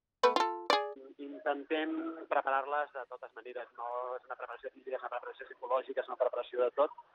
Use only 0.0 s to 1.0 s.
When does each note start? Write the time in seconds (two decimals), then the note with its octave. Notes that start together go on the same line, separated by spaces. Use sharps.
0.23 A3 B3 B4
0.36 F4 A4
0.70 G#4 D5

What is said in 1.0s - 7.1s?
intentem preparar-les de totes maneres. No és una preparació física, és una preparació psicològica, és una preparació de tot